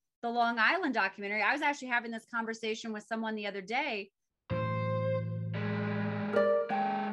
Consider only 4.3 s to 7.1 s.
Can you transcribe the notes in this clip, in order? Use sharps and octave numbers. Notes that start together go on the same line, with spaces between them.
A2 E3 F#3 C5
G3 G#3
A#4 D5
G#3 A4 G5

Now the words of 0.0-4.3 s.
the Long Island documentary, I was actually having this conversation with someone the other day